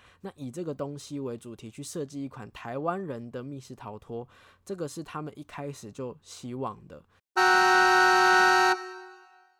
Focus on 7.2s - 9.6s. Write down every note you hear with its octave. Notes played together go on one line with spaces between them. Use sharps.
F#4 G5 A#5 E6 F#6